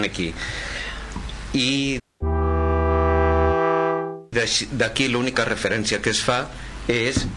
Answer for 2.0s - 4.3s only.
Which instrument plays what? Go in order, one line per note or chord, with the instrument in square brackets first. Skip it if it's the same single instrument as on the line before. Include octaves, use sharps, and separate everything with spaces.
[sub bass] D#2 [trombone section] E3 G4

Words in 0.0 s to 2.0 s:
aquí i